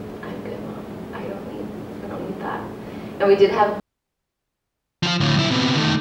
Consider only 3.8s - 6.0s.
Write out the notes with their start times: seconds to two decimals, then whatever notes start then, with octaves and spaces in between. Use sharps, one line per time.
5.03 F3 F4
5.20 D2 A2
5.36 B1 E4
5.51 C3 B3
5.77 D#3 A3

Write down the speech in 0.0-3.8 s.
I'm good, mom. I don't need. I don't need that. And we did have